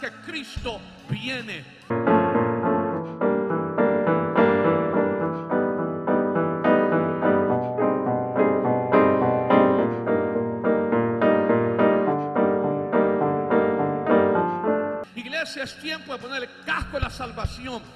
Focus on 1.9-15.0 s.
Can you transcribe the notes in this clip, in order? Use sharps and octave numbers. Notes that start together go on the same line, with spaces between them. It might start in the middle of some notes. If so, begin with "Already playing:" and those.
Already playing: A#2 C#4
F3 A3 C#4
A#2
F3 A3 C#4
E3
G3 A#3 D4
E3
G3 A#3 D4
E3
G3 A#3 D4
E3
G3 A#3 D4
E3
G3 B3 D#4
E3
G3 B3 D#4
E3
G3 B3 D#4
E3
G3 B3 D#4
B2
G3 C4 D#4 G#4
B2
G3 C4 D#4 G#4
B2
G3 C4 D#4 G#4
B2
G3 C4 D#4 G#4
A#2
G3 A#3 D#4
A#2
G3 A#3 D#4
A#2
G3 A#3 D#4
A#2
G3 A#3 D#4
D3
G3 A#3 D#4
D3
G3 A#3 D#4
D3
G3 A#3 D#4
D3
G3 A#3 D#4
F3
A3 D4